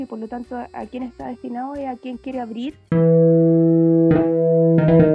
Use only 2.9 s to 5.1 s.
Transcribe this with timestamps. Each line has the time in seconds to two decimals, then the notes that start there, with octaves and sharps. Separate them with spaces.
2.92 E3
4.11 D#3
4.15 E3
4.78 D#3
4.88 E3
4.99 D#3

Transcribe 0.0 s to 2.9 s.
y por lo tanto a, quien está destinado es a quien quiere abrir